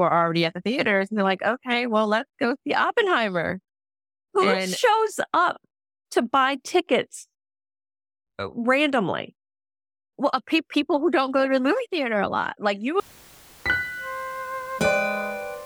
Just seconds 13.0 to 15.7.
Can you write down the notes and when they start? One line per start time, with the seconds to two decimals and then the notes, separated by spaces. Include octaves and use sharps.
13.66 F#6 B6
14.00 C5
14.81 G#3 B4 C5 D5 G5